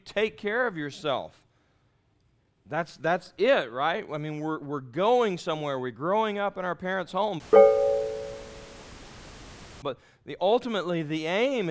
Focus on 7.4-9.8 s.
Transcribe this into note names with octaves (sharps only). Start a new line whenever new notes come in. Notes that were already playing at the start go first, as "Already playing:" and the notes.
A4 B4 C#5 G5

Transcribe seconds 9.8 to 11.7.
but the, ultimately the aim